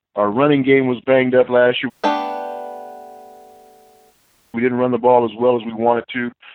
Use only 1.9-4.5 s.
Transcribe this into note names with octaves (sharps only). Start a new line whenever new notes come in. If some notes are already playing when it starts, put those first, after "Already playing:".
A3 B3 D4 G4 B4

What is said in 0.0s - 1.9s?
Our running game was banged up last year.